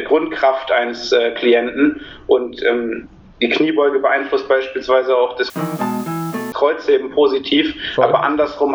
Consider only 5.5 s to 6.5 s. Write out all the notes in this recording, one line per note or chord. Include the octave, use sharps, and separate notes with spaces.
F2 D#3 E3
B2 G#3 A5
E3
B2 A3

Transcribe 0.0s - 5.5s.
Grundkraft eines äh, Klienten und ähm, die Kniebeuge beeinflusst beispielsweise auch das